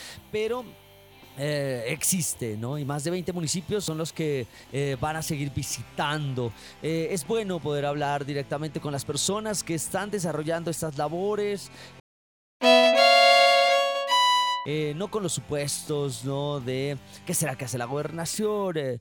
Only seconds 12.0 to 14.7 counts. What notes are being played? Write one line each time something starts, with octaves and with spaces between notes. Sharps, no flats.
B3 E5
C#5 F5
C#5
B5